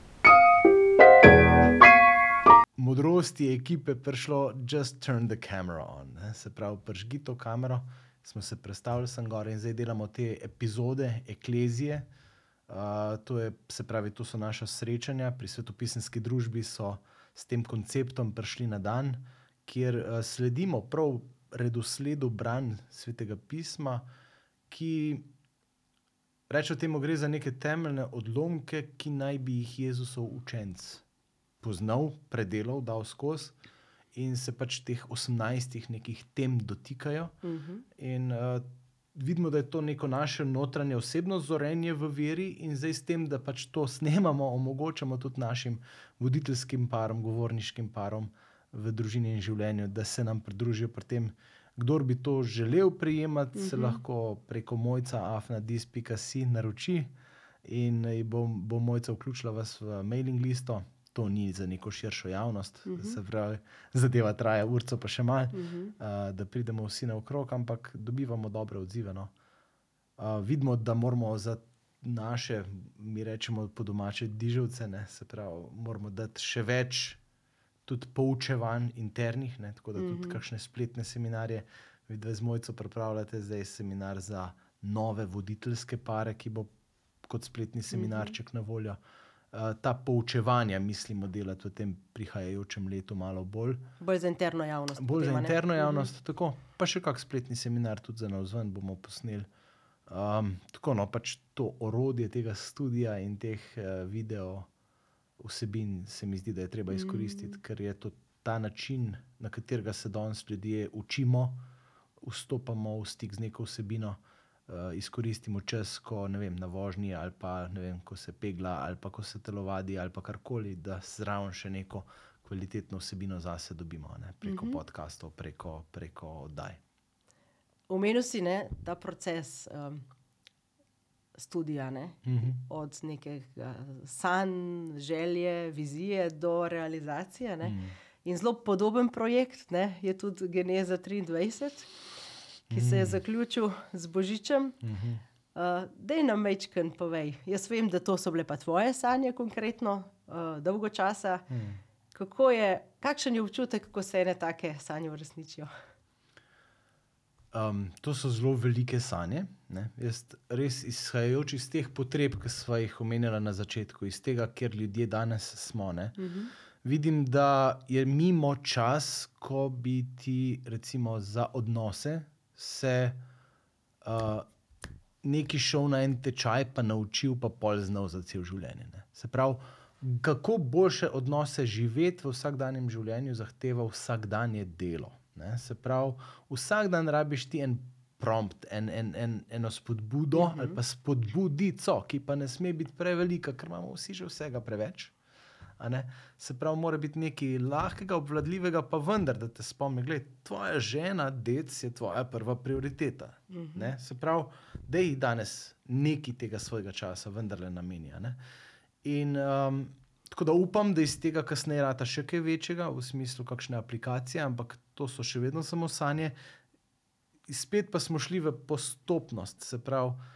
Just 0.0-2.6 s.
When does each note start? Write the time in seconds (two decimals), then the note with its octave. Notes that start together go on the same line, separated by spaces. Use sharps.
0.25 F5 D#6 C#7
0.65 G4
0.99 C5 D#5 F5 F#5 B6
1.23 E1 E2 G#6 D7
1.80 F5 C#6 G#6 B6 C7 D#7
2.46 A#5 D6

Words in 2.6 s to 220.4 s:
modrosti ekipe prišlo, just turn the camera on. Ne. Se pravi, pržgi to kamero, smo se predstavili sem gore in zdaj delamo te epizode, eklezije. Uh, to, je, se pravi, to so naša srečanja, pri svetopisanski družbi so s tem konceptom prišli na dan, kjer uh, sledimo prav redosledu branj svetega pisma, ki Rečemo temu, gre za neke temeljne odlomke, ki naj bi jih Jezusov učenc poznal, predelal, dal skozi, in se pač teh 18 nekih tem dotikajo. Uh -huh. In uh, vidimo, da je to neko naše notranje osebno zorenje v veri, in zdaj s tem, da pač to snemamo, omogočamo tudi našim voditeljskim parom, govorniškim parom v družini in življenju, da se nam pridružijo pri tem. Kdor bi to želel prejemati, uh -huh. se lahko preko mojca afnadis.si naroči in bo, bo mojca vključila vas v mailing listo. To ni za neko širšo javnost, uh -huh. se pravi, zadeva traja urco, pa še malo, uh -huh. uh, da pridemo vsi naokrog, ampak dobivamo dobre odzive. No. Uh, vidimo, da moramo za naše, mi rečemo po domače, dižavce, ne, se pravi, moramo dati še več tudi poučevanj internih, ne, tako da tudi mm -hmm. kakšne spletne seminarje. Vidite, z mojco pripravljate zdaj seminar za nove voditeljske pare, ki bo kot spletni seminarček mm -hmm. na voljo. Uh, ta poučevanja mislimo delati v tem prihajajočem letu malo bolj. Bolj za interno javnost. Bolj potem, za a ne? interno javnost, mm tako. Pa še kak spletni seminar tudi za navzven bomo posneli. Um, tako no, pač to orodje tega studia in teh uh, video vsebin se mi zdi, da je treba izkoristiti, mm. ker je to ta način, na katerega se danes ljudje učimo, vstopamo v stik z neko vsebino, uh, izkoristimo čas, ko ne vem, na vožnji ali pa ne vem, ko se pegla ali pa ko se telovadi ali pa karkoli, da zraven še neko kvalitetno vsebino zase dobimo, ne? preko mm -hmm. podkastov, preko, preko oddaj. Omenil si ne, ta proces um, študija, ne? uh -huh. od nekega sanj, želje, vizije do realizacije. Uh -huh. In zelo podoben projekt ne, je tudi Geneza 23, ki -huh. se je zaključil z Božičem. Uh -huh. Uh, Dej nam večkrat povej. Jaz vem, da to so bile pa tvoje sanje, konkretno, uh, dolgo časa. Hmm. Je, kakšen je občutek, ko se ene take sanje uresničijo? Um, to so zelo velike sanje. Ne? Jaz res izhajajoč iz teh potreb, ki smo jih omenjali na začetku, iz tega, ker ljudje danes smo. Uh -huh. Vidim, da je mimo čas, ko bi ti, recimo, za odnose se uh, neki šel na en tečaj, pa naučil, pa pol znal za cel življenje. Ne? Se pravi, kako boljše odnose živeti v vsakdanjem življenju, zahteva vsakdanje delo. Ne? Se pravi, vsak dan rabiš ti en prompt, en, en, en, eno spodbudo uh -huh. ali pa spodbudico, ki pa ne sme biti prevelika, ker imamo vsi že vsega preveč. Se pravi, mora biti nekaj lahkega, obvladljivega, pa vendar, da te spomni, da tvoja žena, dec je tvoja prva prioriteta. Uh -huh. Se pravi, da ji danes nekaj tega svojega časa vendarle namenja. In um, tako da upam, da iz tega kasneje rata še kaj večjega, v smislu kakšne aplikacije, ampak to so še vedno samo sanje. Spet pa smo šli v postopnost, se pravi.